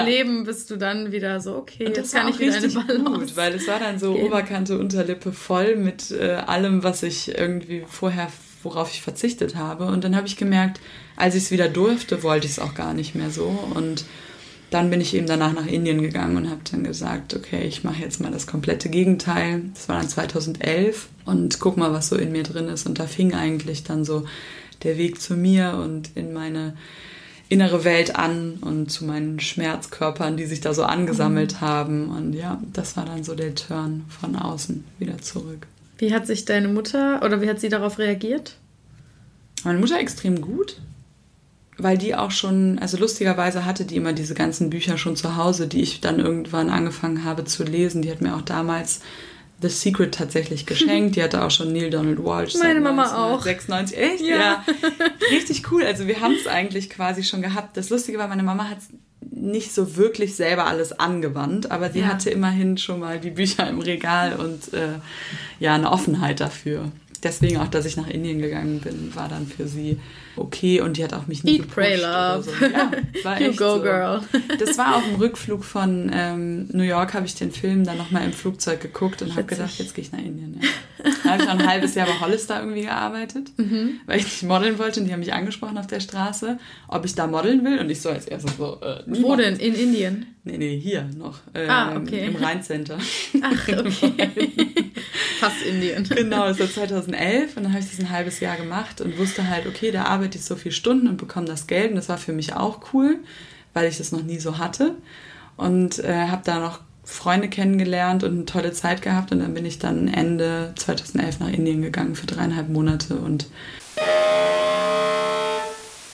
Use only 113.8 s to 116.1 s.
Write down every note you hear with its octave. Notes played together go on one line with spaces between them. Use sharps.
A4 D#5